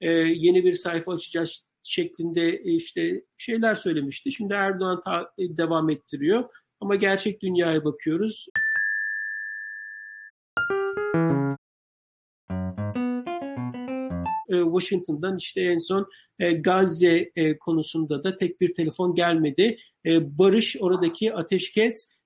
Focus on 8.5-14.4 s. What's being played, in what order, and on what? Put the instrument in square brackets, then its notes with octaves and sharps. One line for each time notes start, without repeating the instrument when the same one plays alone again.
[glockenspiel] A6
G#6
[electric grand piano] F6
G4
G#4
E3
C#3
[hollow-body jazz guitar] F#2
G#2
B3
F4
C#4
B2
B3
C4
F2
A5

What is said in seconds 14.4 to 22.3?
E, Washington'dan işte en son e, Gazze e, konusunda da tek bir telefon gelmedi. E, barış oradaki ateşkes